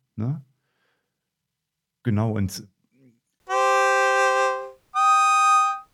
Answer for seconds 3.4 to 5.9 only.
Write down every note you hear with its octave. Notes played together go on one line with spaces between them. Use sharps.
G4 C5
G5 D#6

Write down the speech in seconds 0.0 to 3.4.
Ne? Genau, und